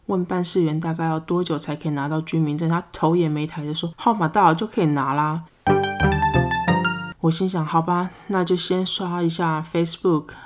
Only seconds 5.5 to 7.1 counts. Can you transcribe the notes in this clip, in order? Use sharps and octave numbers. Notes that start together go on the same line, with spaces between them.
G2 D3 G3 G5
G5
D#2 D3 G3 G5
A5
A5
D2 C3 F3 A5
A5
G2 D3 F3 A#5
F6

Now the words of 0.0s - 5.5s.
问办事员大概要多久才可以拿到居民证，他头也没抬的说号码到了就可以拿啦。